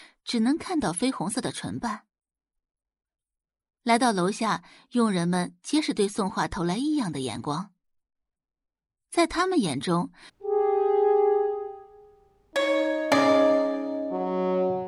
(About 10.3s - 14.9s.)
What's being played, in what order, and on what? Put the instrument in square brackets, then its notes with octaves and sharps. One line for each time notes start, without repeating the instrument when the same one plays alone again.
[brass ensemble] G4 G#4
[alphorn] D#4 [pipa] C#5
[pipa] G#3 D5 [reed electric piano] C#4 D#5
[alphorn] F#3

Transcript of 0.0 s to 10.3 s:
只能看到绯红色的唇瓣。来到楼下，佣人们皆是对宋画投来异样的眼光。在他们眼中，